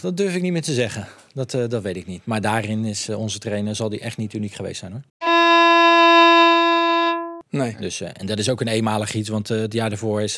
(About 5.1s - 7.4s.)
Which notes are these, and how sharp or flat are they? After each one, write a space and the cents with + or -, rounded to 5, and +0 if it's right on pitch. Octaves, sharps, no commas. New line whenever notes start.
E4 +40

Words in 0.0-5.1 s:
Dat durf ik niet meer te zeggen. Dat, eh, dat weet ik niet. Maar daarin is onze trainer, zal die echt niet uniek geweest zijn hoor.